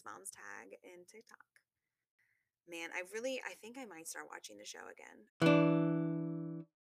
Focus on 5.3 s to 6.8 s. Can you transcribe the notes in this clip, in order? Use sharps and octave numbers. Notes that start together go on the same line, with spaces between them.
E3 D4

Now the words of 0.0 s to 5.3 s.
Moms tag in TikTok. Man, I really I think I might start watching the show again.